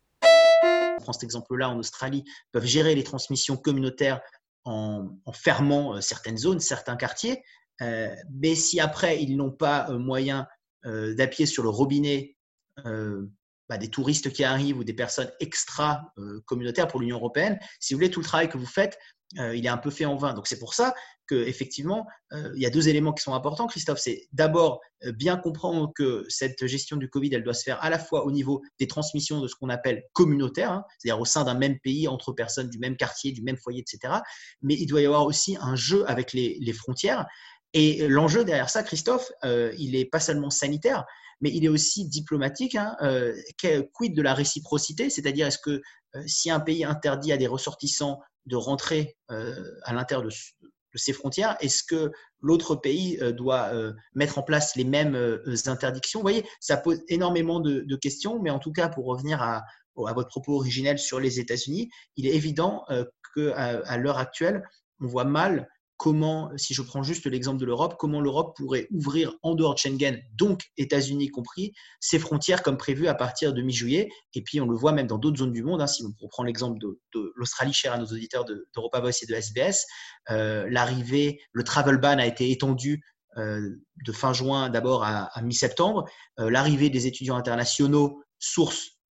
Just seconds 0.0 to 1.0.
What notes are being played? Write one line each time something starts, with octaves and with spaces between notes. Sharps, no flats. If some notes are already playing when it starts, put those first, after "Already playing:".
E5
F4